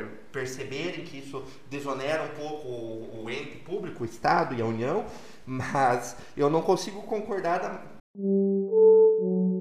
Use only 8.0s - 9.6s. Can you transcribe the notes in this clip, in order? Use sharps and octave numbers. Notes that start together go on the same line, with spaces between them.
G3
A4
F#3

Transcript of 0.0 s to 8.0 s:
perceberem que isso desonera um pouco o, o ente público, o Estado e a União, mas eu não consigo concordar da,